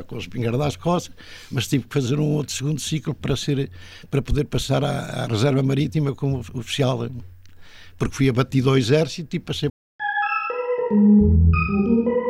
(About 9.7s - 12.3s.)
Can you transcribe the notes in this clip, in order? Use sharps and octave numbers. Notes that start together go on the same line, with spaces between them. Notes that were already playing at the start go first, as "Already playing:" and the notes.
G#5
E6
B4
A#4
G#3
E2
D#6
G3
A#3
B4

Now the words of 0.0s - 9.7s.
com os espingarda às costas, mas tive que fazer um outro segundo ciclo para, ser, para poder passar à, à reserva marítima como oficial porque fui abatido ao exército e passei